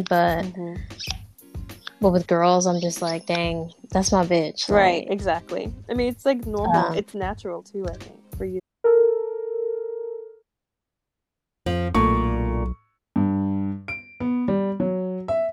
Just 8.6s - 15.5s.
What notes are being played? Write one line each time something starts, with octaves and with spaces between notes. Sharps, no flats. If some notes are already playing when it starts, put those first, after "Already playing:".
A4 A#4
F2 F3
B1 A#2 A3 D4 C#6
G2
D7
B3
G3
F#3
E5